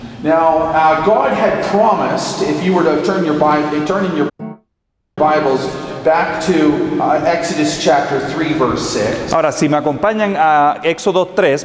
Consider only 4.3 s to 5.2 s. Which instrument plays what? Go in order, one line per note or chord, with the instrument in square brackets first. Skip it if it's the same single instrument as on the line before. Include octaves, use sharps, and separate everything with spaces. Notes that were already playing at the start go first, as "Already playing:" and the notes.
[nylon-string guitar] D#3 F#3 A3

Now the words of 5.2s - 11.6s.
Bibles back to uh, Exodus chapter 3, verse 6, Ahora, si me acompañan a Éxodo 3,